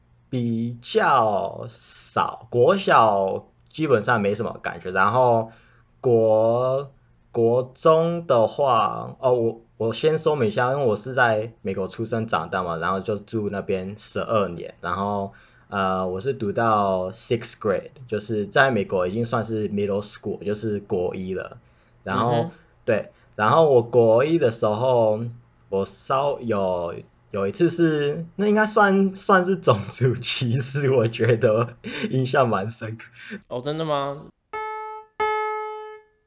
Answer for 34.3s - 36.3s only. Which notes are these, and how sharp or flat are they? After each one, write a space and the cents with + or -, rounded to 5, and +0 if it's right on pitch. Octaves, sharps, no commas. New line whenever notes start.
A4 -30
A4 -45